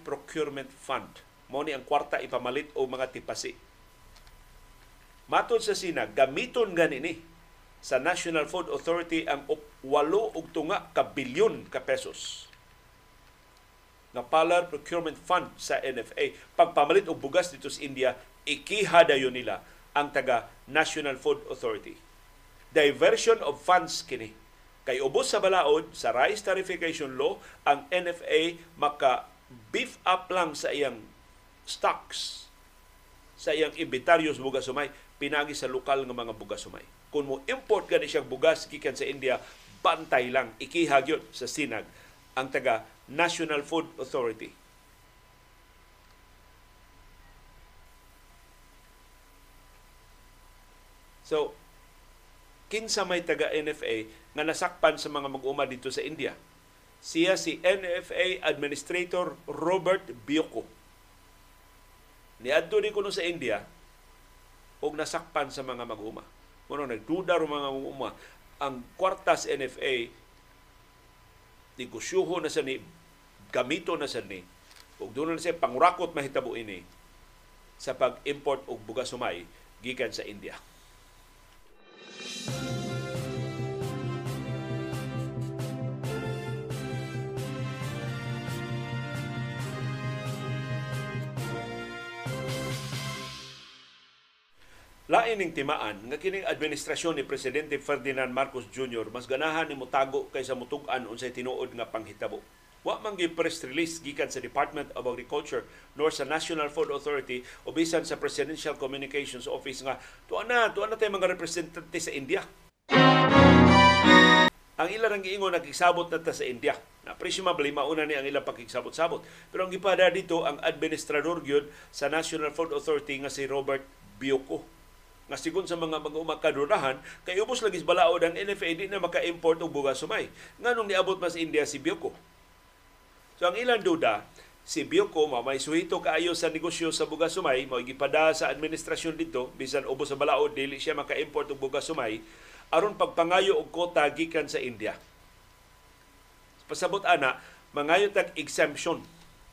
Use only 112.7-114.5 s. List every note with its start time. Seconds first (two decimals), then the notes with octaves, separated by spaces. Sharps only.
112.90 D#3 C4 C#4 F#4
113.30 F2 B2 D#3 C#4 C#5
113.67 D5 G5 B5
114.03 F3 F#3 B3 D#4 C#5 A#6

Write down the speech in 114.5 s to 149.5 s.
Ang ila ang giingon nakigsabot na ta sa India. Na presumably mauna ni ang ilang pakigsabot-sabot. Pero ang gipada dito ang administrador gyud sa National Food Authority nga si Robert Bioko nga sigon sa mga mag-uma kadurahan kay ubos lagi balaod ang NFA di na maka-import og bugas sumay. Nganong niabot mas India si Bioko so ang ilang duda si Bioko ma may suhito kaayo sa negosyo sa bugas sumay mao gipada sa administrasyon dito bisan ubos sa balaod dili siya maka-import og bugas sumay aron pagpangayo og kota gikan sa India. Pasabot ana mangayo tag exemption.